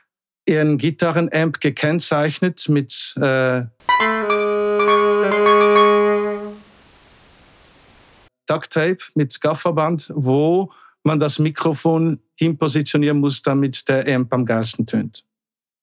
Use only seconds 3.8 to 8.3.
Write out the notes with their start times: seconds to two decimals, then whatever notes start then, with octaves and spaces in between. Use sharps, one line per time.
3.89 B5
4.00 A3 C6
4.22 G#3
4.30 D6
4.79 D6
4.88 C#6
5.24 G3
5.31 G#3 C6
5.46 C#6
5.61 D6
5.76 C#6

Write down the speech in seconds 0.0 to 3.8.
ihren Gitarrenamp gekennzeichnet mit äh,